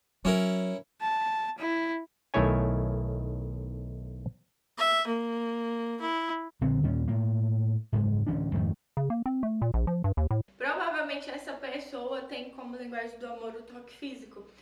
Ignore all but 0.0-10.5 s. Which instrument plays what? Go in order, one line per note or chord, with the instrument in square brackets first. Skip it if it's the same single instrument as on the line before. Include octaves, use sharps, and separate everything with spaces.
[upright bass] F#3 [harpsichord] C#4 E4 A#4
[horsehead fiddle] A5
E4
[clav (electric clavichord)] B1 D#3 A3 E4 C#5 G#5
[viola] E5
A#3
E4
[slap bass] A#1 D3 C4
D#2 A#2 C#4
A2 A#3
F#1 G#2 G#3
D1 E3 C#4 D4
F2 G#2 D#3 A3
[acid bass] C#3
A#3
C4
A3
A#2
A#1
F3
G2
D#2
A2